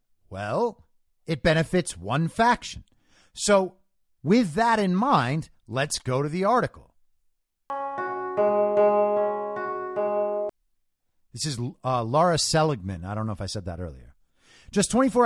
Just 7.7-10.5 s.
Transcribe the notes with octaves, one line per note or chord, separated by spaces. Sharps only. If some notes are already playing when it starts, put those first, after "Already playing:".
Already playing: C#4
F#4
G#3
G#3
C#4
F#4
G#3